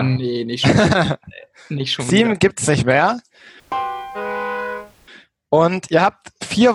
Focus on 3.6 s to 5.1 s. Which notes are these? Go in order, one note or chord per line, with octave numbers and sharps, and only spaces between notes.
F#4 G4 B4 G5 C6
G#3 B4